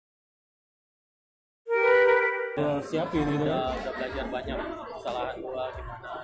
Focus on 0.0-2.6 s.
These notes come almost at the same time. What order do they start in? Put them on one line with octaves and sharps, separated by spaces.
A#4 G4 B4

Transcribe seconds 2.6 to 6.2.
lo siapin gitu udah, kan udah belajar banyak kesalahan gua gimana